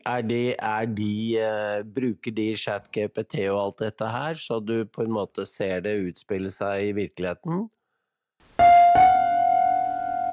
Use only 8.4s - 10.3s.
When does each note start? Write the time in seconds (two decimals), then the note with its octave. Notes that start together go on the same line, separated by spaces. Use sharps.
8.59 F5
8.95 F#5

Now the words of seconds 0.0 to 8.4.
Er de, er de, uh, bruker de ChatGPT og alt dette her, så du på en måte ser det utspille seg i virkeligheten?